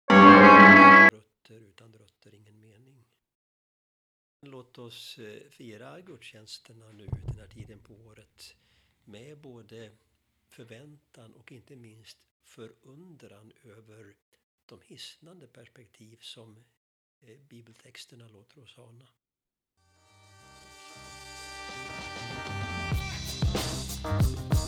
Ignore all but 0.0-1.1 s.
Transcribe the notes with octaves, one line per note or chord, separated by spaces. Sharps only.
G2 C#5
G#2 C5
G#2 C#4
G2 E4
C#4
E4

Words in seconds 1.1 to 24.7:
rötter, utan rötter, ingen mening. Låt oss eh, fira gudstjänsterna nu den här tiden på året med både förväntan och inte minst förundran över de hisnande perspektiv som bibeltexterna låter oss ana. Bye.